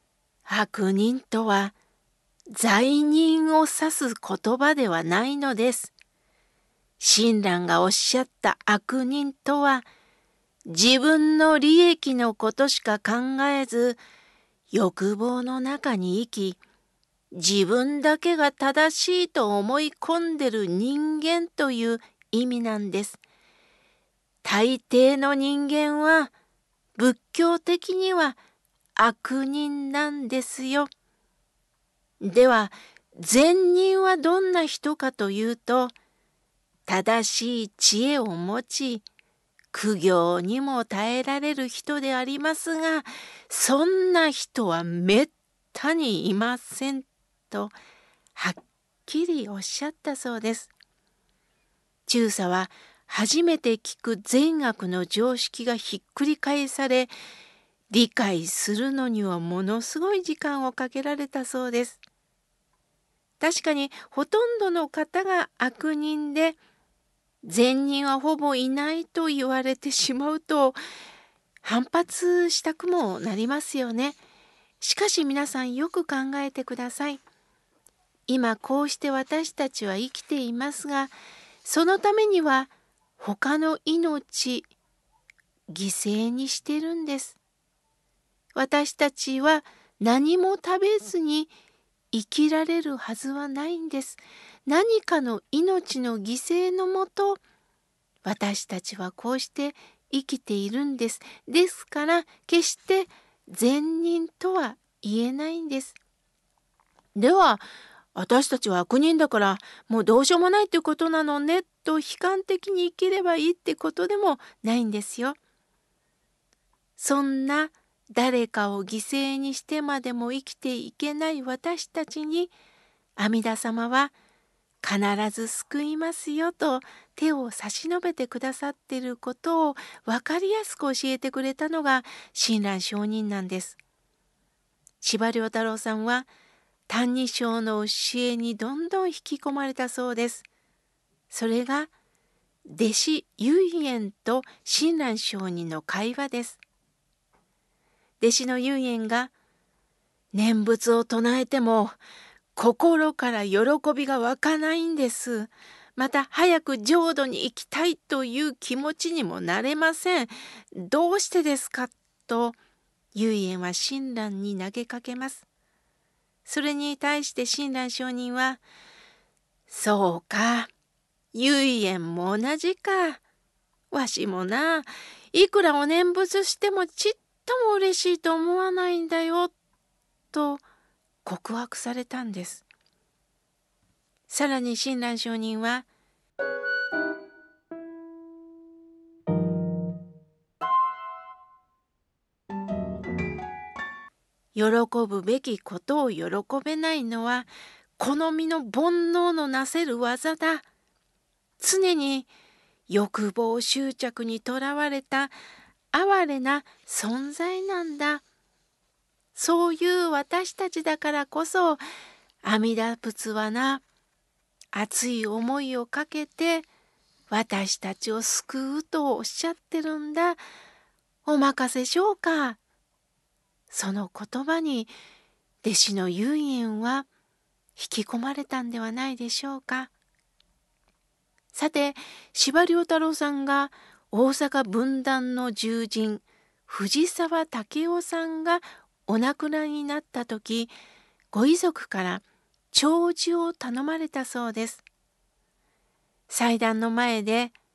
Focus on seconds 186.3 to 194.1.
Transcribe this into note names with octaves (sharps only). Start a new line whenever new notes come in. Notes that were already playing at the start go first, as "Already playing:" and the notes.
G#4 B4 C#5 F#6
F#6
D#4 E4 G4 F#6
E4
G2 D#3 F3 A#4 D#5
E5 F#5 C6
G3 A5
D#1 F#2 D#5 E5
F2 A#3 F#4 B6
D2 G#4 B6 D7
F#5 G#5
C#6 A6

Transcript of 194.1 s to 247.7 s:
喜ぶべきことを喜べないのは好みの煩悩のなせる技だ。常に欲望執着にとらわれた哀れな存在なんだ。そういう私たちだからこそ阿弥陀仏はな熱い思いをかけて私たちを救うとおっしゃってるんだ。お任せしょうか。その言葉に弟子の唯円は引き込まれたんではないでしょうか。さて、司馬遼太郎さんが大阪分断の重臣、藤沢武雄さんがお亡くなりになった時、ご遺族から弔辞を頼まれたそうです。祭壇の前で